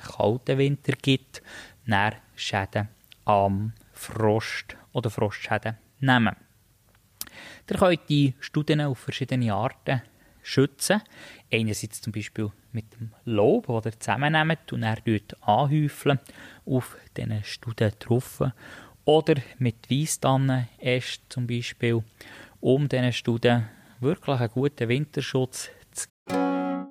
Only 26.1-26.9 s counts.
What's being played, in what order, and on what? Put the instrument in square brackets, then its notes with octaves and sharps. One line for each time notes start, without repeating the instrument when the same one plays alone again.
[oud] F#3 B3 [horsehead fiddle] C#4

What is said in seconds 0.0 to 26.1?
kalten Winter gibt, dann Schäden am Frost oder Frostschäden nehmen. Ihr könnt die Studien auf verschiedene Arten schützen. Einerseits zum Beispiel mit dem Lob, das ihr zusammennehmt und er dort anhäufeln auf diesen Studen drauf. Oder mit Weissdannenästen zum Beispiel, um diesen Studen wirklich einen guten Winterschutz zu